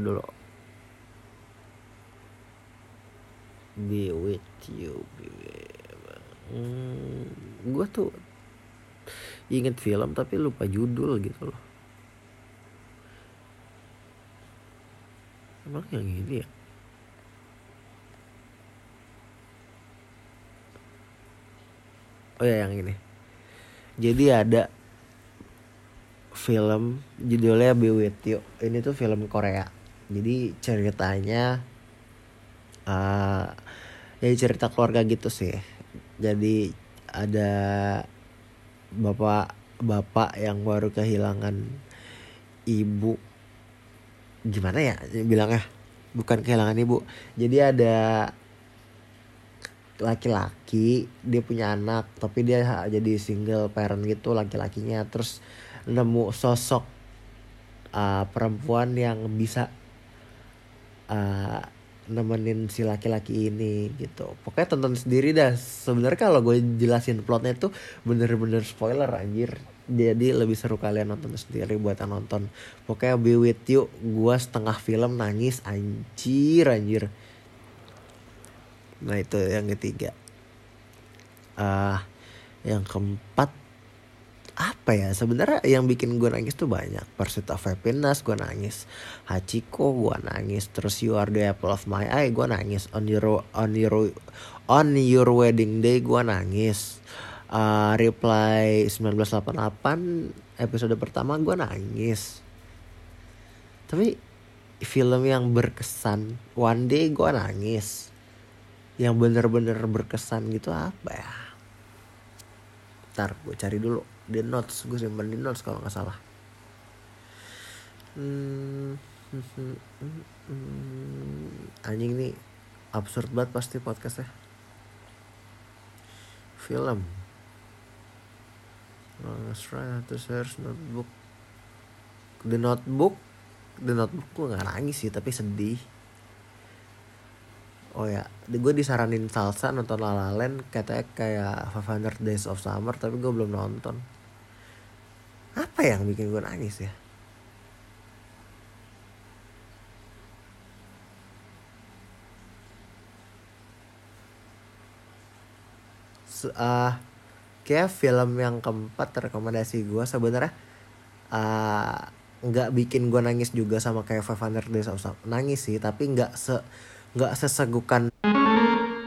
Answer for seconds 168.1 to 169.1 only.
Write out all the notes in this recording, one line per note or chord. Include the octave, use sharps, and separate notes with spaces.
G#3
C#4
A3
A#3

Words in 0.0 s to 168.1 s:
dulu. Be with you. Hmm, gue tuh inget film tapi lupa judul gitu loh. Emang yang ini ya? Oh ya yang ini. Jadi ada film judulnya Be With You. Ini tuh film Korea. Jadi ceritanya uh, ya cerita keluarga gitu sih. Jadi ada bapak bapak yang baru kehilangan ibu. Gimana ya bilangnya? Bukan kehilangan ibu. Jadi ada laki-laki dia punya anak tapi dia jadi single parent gitu laki-lakinya. Terus nemu sosok uh, perempuan yang bisa uh, nemenin si laki-laki ini gitu. Pokoknya tonton sendiri dah. Sebenarnya kalau gue jelasin plotnya itu bener-bener spoiler anjir. Jadi lebih seru kalian nonton sendiri buat nonton. Pokoknya be with you. Gue setengah film nangis anjir anjir. Nah itu yang ketiga. Ah uh, yang keempat apa ya sebenarnya yang bikin gue nangis tuh banyak. Pursuit of Happiness gue nangis Hachiko gue nangis terus You Are the Apple of My Eye gue nangis on your on your on your wedding day gue nangis uh, Reply 1988 episode pertama gue nangis. Tapi film yang berkesan One Day gue nangis. Yang bener-bener berkesan gitu apa ya? Ntar gue cari dulu di notes gue simpan di notes kalau nggak salah. Hmm, anjing nih absurd banget pasti podcastnya. Film. Terus harus notebook. The Notebook? The Notebook gue gak nangis sih tapi sedih oh ya gue disaranin salsa nonton La La Land katanya kayak 500 Days of Summer tapi gue belum nonton. Apa yang bikin gue nangis ya? Uh, kayak film yang keempat rekomendasi gue sebenarnya uh, nggak bikin gue nangis juga sama kayak 500 Days of Summer. Nangis sih tapi nggak se nggak sesegukan